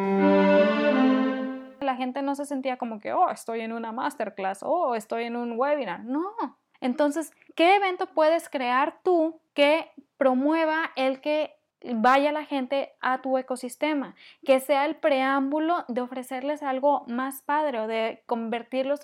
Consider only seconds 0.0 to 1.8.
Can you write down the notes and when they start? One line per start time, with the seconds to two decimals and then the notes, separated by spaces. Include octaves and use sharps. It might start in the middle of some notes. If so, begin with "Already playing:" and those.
Already playing: G3
0.20 D4
0.57 A3
0.94 C4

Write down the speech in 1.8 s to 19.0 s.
la gente no se sentía como que, oh, estoy en una masterclass, oh, estoy en un webinar. No. Entonces, ¿qué evento puedes crear tú que promueva el que vaya la gente a tu ecosistema, que sea el preámbulo de ofrecerles algo más padre o de convertirlos